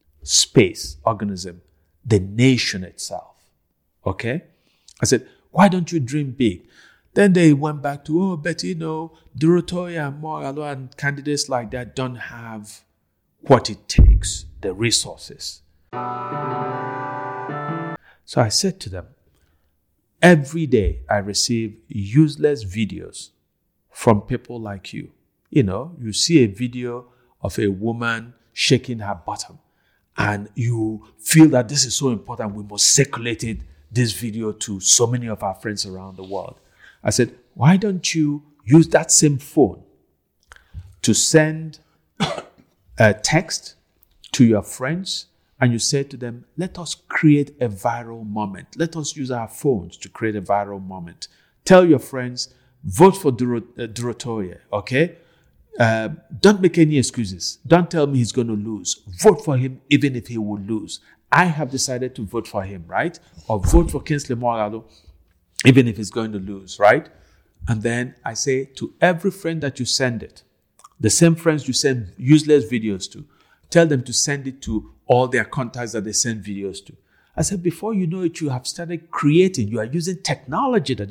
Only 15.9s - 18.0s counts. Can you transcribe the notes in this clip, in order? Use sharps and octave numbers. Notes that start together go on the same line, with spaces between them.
B2 G3 B3 D4 A4
D3
C3
B2
C3
D4 G4 B4
D3 E4 A4 D5 F5
E3